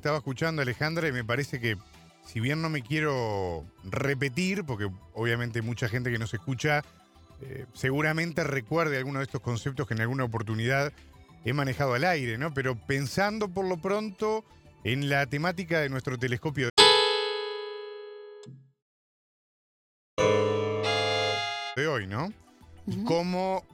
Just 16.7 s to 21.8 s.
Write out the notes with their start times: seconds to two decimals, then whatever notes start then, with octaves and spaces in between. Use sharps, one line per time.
16.78 G#4 A4 B4
20.18 G#2 D3 B4
20.83 G#4 F5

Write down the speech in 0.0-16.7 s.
estaba escuchando Alejandra y me parece que si bien no me quiero repetir, porque obviamente mucha gente que nos escucha eh, seguramente recuerde alguno de estos conceptos que en alguna oportunidad he manejado al aire, ¿no? Pero pensando por lo pronto en la temática de nuestro telescopio